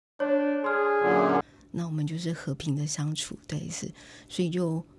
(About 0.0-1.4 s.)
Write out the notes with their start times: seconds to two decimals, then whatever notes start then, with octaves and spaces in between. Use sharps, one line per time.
0.20 D4 C#5
0.64 G#4 C6 F6
1.01 F#2 A#2 D3